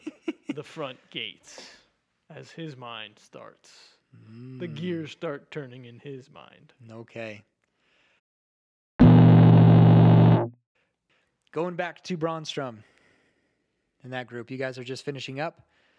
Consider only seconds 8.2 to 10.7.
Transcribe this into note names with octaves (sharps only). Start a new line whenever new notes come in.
A#2 E3 B3